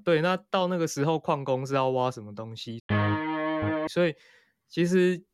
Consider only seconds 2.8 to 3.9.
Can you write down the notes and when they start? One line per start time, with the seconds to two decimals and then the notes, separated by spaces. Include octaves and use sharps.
2.90 G#2 D#3
3.62 G#2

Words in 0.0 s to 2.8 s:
对，那到那个时候矿工是要挖什么东西？